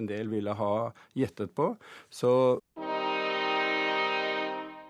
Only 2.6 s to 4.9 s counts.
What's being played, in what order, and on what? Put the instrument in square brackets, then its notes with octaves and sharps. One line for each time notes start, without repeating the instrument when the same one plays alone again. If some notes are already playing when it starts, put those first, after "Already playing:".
[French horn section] D#3 G3 C4 D#4